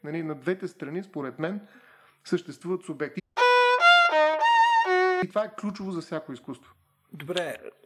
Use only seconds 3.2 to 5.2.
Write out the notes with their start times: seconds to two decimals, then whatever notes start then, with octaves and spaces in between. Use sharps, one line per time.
3.37 B4
3.81 F5
4.12 D#4
4.42 A#5
4.88 F#4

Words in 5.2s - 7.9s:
И това е ключово за всяко изкуство. Добре,